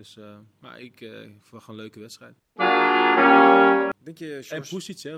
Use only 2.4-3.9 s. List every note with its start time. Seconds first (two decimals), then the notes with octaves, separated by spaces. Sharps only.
2.58 F#3 A#3 D4 F4 G#4
3.15 G3 A#3 C#4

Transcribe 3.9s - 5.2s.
Denk je, Sjors... En hè?